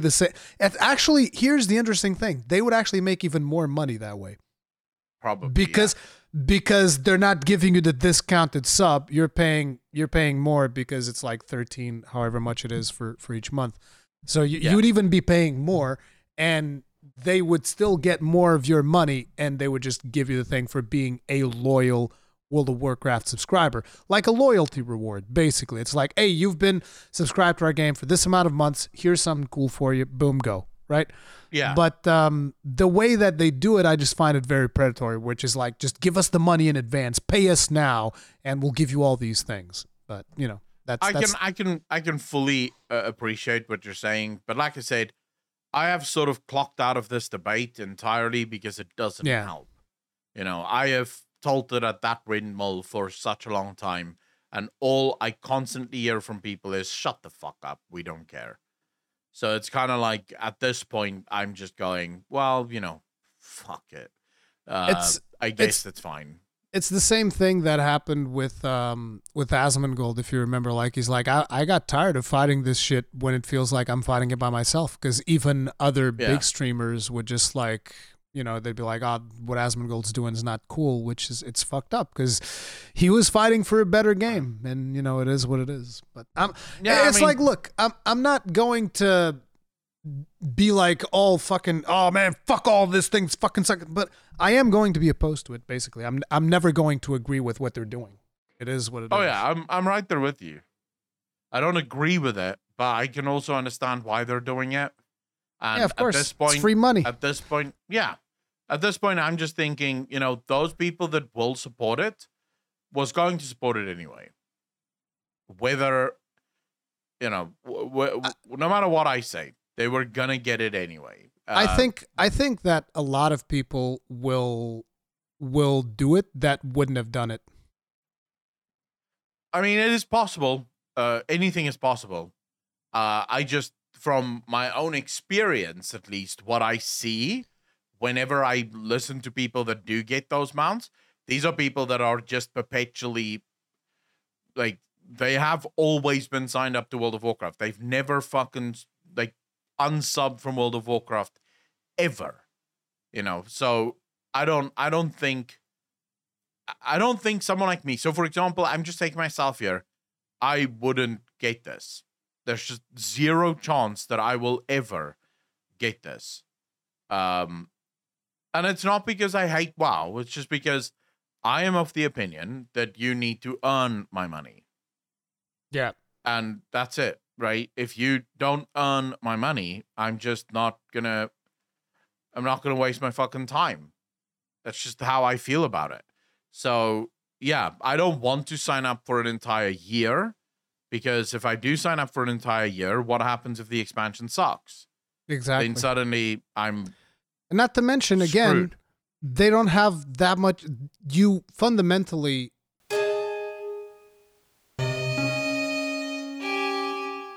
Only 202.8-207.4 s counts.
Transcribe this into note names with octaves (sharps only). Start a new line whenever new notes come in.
G#4 D#5 A5
C3 D#5
C#4
G4 G#5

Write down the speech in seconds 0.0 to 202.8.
the same. Actually, here's the interesting thing: they would actually make even more money that way. Probably because yeah. because they're not giving you the discounted sub. You're paying you're paying more because it's like thirteen, however much it is for for each month. So you, you would even be paying more, and they would still get more of your money and they would just give you the thing for being a loyal World of Warcraft subscriber, like a loyalty reward, basically. It's like, hey, you've been subscribed to our game for this amount of months. Here's something cool for you. Boom, go. Right? Yeah. But um, the way that they do it, I just find it very predatory, which is like, just give us the money in advance, pay us now, and we'll give you all these things. But, you know, that's. I that's, can, I can, I can fully uh, appreciate what you're saying. But like I said, I have sort of clocked out of this debate entirely because it doesn't yeah. help. You know, I have tilted at that windmill for such a long time, and all I constantly hear from people is "Shut the fuck up, we don't care." So it's kind of like at this point, I'm just going, well, you know, fuck it. Uh, it's, I guess it's, that's fine it's the same thing that happened with um with Asmongold, if you remember. Like he's like, I, I got tired of fighting this shit when it feels like I'm fighting it by myself. Because even other yeah. big streamers would just like, you know, they'd be like, oh, what Asmongold's doing is not cool, which is it's fucked up because he was fighting for a better game, and you know, it is what it is. But I'm, yeah, it's I mean, like, look, I'm I'm not going to be like all fucking oh man fuck all this thing's fucking suck but I am going to be opposed to it basically. I'm I'm never going to agree with what they're doing. It is what it oh, is. yeah I'm I'm right there with you. I don't agree with it but I can also understand why they're doing it. And yeah of course at this point, it's free money. at this point yeah. At this point I'm just thinking you know those people that will support it was going to support it anyway. Whether you know w- w- no matter what I say they were gonna get it anyway. Uh, I think I think that a lot of people will will do it that wouldn't have done it. I mean, it is possible. Uh, anything is possible. Uh, I just, from my own experience, at least, what I see whenever I listen to people that do get those mounts, these are people that are just perpetually like they have always been signed up to World of Warcraft. They've never fucking like unsub from World of Warcraft ever. You know, so I don't I don't think I don't think someone like me. So for example, I'm just taking myself here. I wouldn't get this. There's just zero chance that I will ever get this. Um and it's not because I hate WoW, it's just because I am of the opinion that you need to earn my money. Yeah. And that's it right? If you don't earn my money, I'm just not gonna I'm not gonna waste my fucking time. That's just how I feel about it. So yeah, I don't want to sign up for an entire year because if I do sign up for an entire year, what happens if the expansion sucks? Exactly. Then suddenly I'm and not to mention screwed. again, they don't have that much you fundamentally